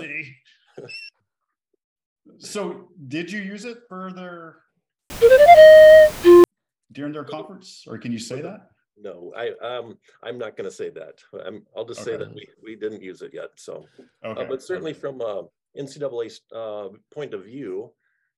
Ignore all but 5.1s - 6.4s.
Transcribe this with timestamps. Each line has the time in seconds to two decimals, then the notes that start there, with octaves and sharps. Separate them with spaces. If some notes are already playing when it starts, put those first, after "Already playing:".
5.21 A#4
5.29 C5
5.38 D5
5.47 F5
5.56 D#5
6.24 F4